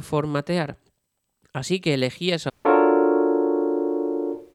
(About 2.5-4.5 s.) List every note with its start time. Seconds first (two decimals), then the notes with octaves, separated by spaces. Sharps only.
2.65 D4 F4 F#4 A4 A#4 C#5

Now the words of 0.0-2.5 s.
formatear. Así que elegí esa